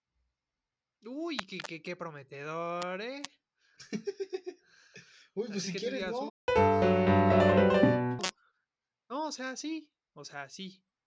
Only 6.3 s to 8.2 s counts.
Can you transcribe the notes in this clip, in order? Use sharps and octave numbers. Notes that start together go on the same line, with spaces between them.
B4
G2 A4
F#3
G2
F#3 E5
D5
C5
G3 B4
C5
D5
B2